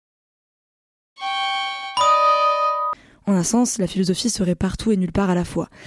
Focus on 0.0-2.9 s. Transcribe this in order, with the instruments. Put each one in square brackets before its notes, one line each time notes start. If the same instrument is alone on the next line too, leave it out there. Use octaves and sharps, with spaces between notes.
[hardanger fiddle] G5 C#6
[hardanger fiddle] D5 D#5 [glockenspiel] B5 D#6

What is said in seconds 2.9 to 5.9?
En un sens, la philosophie serait partout et nulle part à la fois.